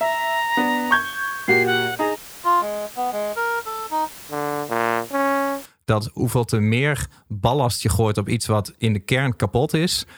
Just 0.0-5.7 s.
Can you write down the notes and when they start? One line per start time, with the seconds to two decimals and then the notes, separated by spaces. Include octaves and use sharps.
0.01 E5 A#5
0.57 B3 D4
0.91 C#6 G6 G#6
1.48 A#2 F#4 G4 C7
1.66 F#5
1.99 D#4 G#4 A#5
2.45 F4
2.61 G#3
2.96 B3
3.12 G#3
3.36 A#4
3.66 A4
3.91 D#4
4.31 D3
4.69 A#2
5.12 C#4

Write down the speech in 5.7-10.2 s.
Dat hoeveel te meer ballast je gooit op iets wat in de kern kapot is,